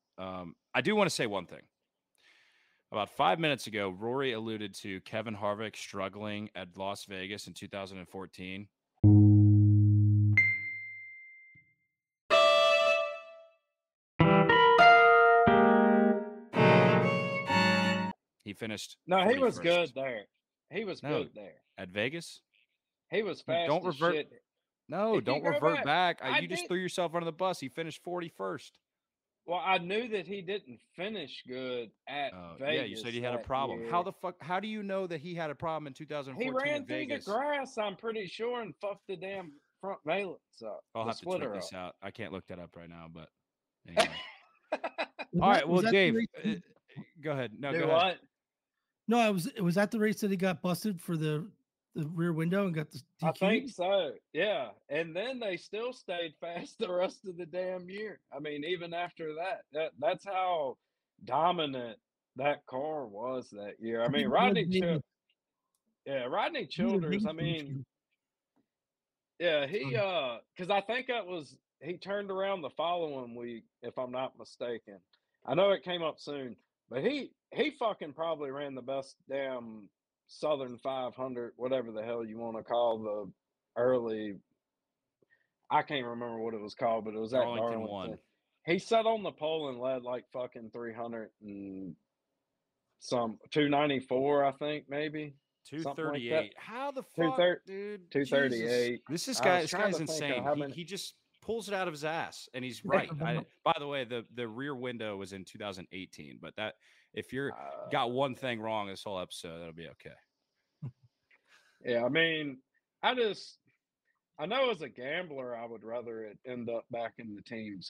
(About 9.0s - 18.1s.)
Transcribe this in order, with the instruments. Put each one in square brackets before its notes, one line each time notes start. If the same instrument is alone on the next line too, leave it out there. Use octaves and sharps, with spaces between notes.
[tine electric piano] G#2
C7
[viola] D5 E5
[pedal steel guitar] E3 G3
A#4 B5
[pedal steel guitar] A#4 D#6 [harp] F5 C7
[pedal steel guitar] G#3 A#3 G4
[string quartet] A#2 C#3 F3 F#3 A3 D#4
C#5
G#2 F#3 C#4 A5 A#5 F#6